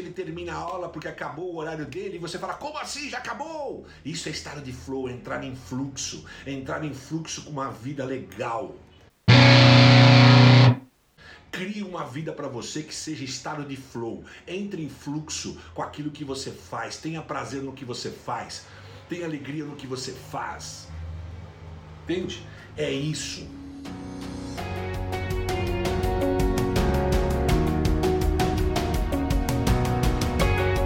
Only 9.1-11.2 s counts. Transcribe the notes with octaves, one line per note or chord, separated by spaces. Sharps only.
B2 C#4